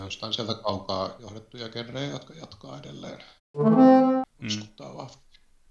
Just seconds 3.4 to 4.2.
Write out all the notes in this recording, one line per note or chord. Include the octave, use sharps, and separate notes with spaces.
D3
A3
E3
C4